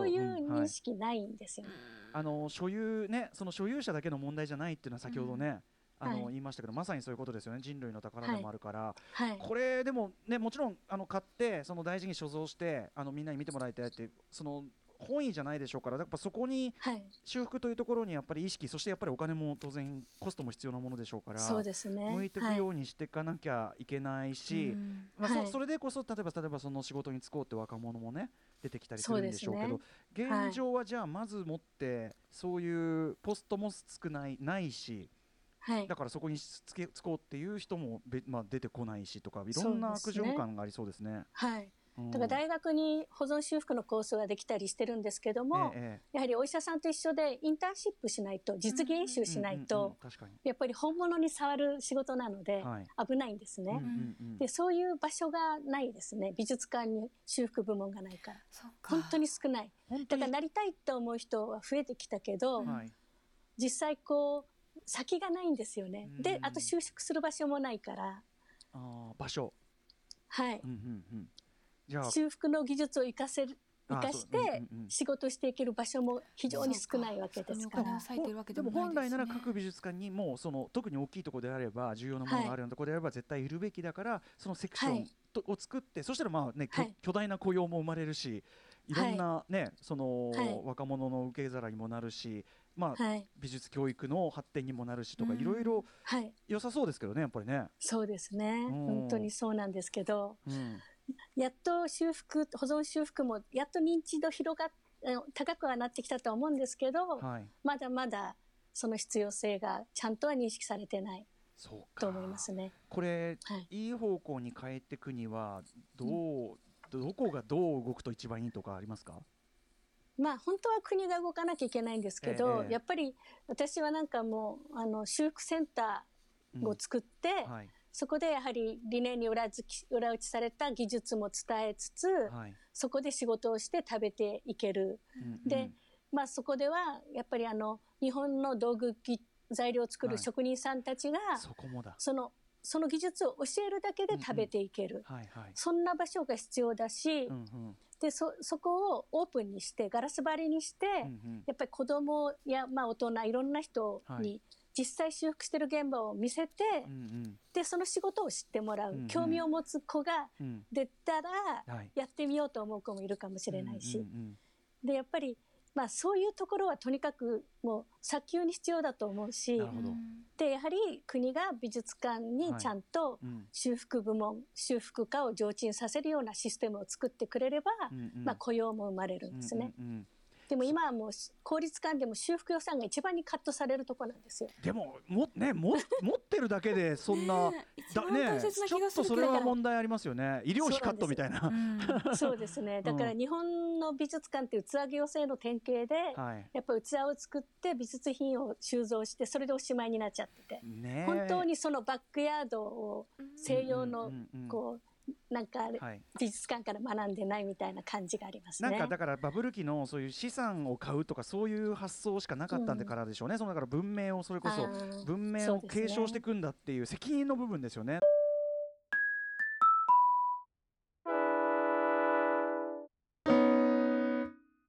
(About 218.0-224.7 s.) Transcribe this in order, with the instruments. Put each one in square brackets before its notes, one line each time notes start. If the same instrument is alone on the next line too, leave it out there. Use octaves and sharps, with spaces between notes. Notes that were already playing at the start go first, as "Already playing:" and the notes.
[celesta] D5
G#6
A6
E6
B5
[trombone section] D4 E4 G#4 B4
[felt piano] B3 C#4 D#4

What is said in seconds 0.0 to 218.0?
そういうんはい。認識ないんですよね。あの所有ねその所有者だけの問題じゃないっていうのは先ほどね、あのはい。言いましたけどまさにそういうことですよね。人類の宝でもあるから、はい。これでもねもちろんあの買ってその大事に所蔵してあのみんなに見てもらいたいってその本意じゃないでしょうからやっぱそこにはい。修復というところにやっぱり意識そしてやっぱりお金も当然コストも必要なものでしょうからそうですね。向いていくようにしていかなきゃいけないし、うんまあそはいそれでこそ例えば例えばその仕事に就こうって若者もね出てきたりするんでしょうけどね現状はじゃあまずもってそういうポストも少ないないしはいだ。からそこにつけつこうっていう人もべ、まあ、出てこないしとかいろんな悪循環がありそうですね。はい。うん。だから大学に保存修復のコースができたりしてるんですけども、ええやはりお医者さんと一緒でインターンシップしないと実技演習しないと、うんうんうん。確かに、やっぱり本物に触る仕事なのではい。危ないんですね。うんうんうん。でそういう場所がないですね。美術館に修復部門がないから。本当に少ない。だからなりたいと思う人は増えてきたけど、はい。実際こう先がないんですよね、うんであと収縮する場所もないから。あー場所、はい、うんうんうん、修復の技術を活かせる生かして仕事していける場所も非常に少ないわけですから。でも本来なら各美術館にもその特に大きいところであれば重要なものがあるようなところであれば絶対いるべきだからそのセクションを作ってそしたらまあね、巨大な雇用も生まれるしいろんなね、その、はい。若者の受け皿にもなるし、まあはい、美術教育の発展にもなるしとかうん。いろいろはい、良さそうですけどねやっぱりね。そうですね。ん。本当にそうなんですけど、うんやっと修復、保存修復もやっと認知度広が高くはなってきたとは思うんですけど、はい、まだまだその必要性がちゃんとは認識されてないと思いますね。これ、はい。い、い方向に変えていくにはどう、どこがどう動くと一番いいとかありますか？まあ本当は国が動かなきゃいけないんですけど、ええやっぱり私はなんかもうあの修復センターを作って、はいそこでやはり理念に裏付き裏打ちされた技術も伝えつつ、はいそこで仕事をして食べていける。うんうんで、まあそこではやっぱりあの日本の道具ぎ材料を作るはい職人さんたちが、そこもだ。そのその技術を教えるだけで食べていける。はいはい。そんな場所が必要だし、うんうんでそそこをオープンにしてガラス張りにして、うんうんやっぱり子供やまあ大人いろんな人はいに実際修復してる現場を見せて、うんうん。でその仕事を知ってもらう、うんうん。興味を持つ子がうん出たら、はい。やってみようと思う子もいるかもしれないし、うんうんでやっぱり、まあ、そういうところはとにかくもう早急に必要だと思うしでやはり国が美術館にちゃんとうんうん。修復部門、修復家を常駐させるようなシステムを作ってくれれば、うんうん。まあ、雇用も生まれるんですね。うんうんうんでも今はもう公立館でも修復予算が一番にカットされるところなんですよ。でももねも 持ってるだけでそんなねえ一番大切なちょっとそれは問題ありますよね。医療費カットみたいな。うんそうですね。だから日本の美術館って器業製の典型で、はい。やっぱり器を作って美術品を収蔵してそれでおしまいになっちゃってて、ねえ本当にそのバックヤードを西洋うんのうんうんこうなんかはい。美術館から学んでないみたいな感じがありますね。なんかだからバブル期のそういう資産を買うとかそういう発想しかなかったんでからでしょうね、そのだから文明をそれこそ文明を継承していくんだっていう責任の部分ですよね。